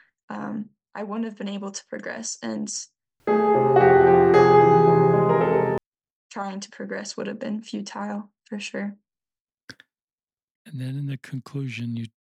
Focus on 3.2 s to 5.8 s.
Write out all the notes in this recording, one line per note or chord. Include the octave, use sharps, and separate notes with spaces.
A3 G#4
C3
F#4
F2 G4
F3 G4
C3 G#4
E3
C3
G#3
A#4
C3 A4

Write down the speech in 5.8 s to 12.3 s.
trying to progress would have been futile for sure. And then in the conclusion, you